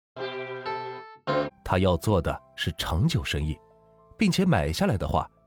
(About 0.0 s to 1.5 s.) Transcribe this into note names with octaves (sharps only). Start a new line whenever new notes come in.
B2 G4
A4
D2 C#3 C4 F4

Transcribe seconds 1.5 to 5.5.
他要做的是长久生意，并且买下来的话，